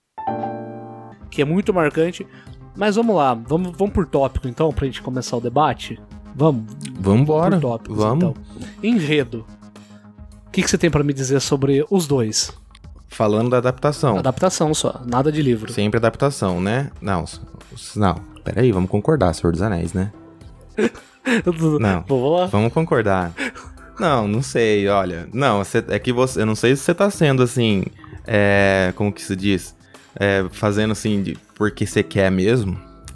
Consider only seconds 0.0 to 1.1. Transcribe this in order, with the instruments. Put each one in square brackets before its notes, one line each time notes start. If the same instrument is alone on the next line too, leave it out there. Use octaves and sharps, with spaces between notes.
[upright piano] A5
A#2 A3 D4 G5
G5